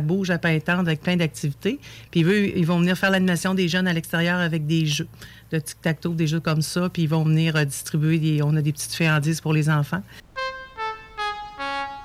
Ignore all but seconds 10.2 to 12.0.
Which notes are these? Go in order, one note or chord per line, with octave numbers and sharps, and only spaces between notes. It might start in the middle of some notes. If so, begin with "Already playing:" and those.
C5
A4
G#4
C#4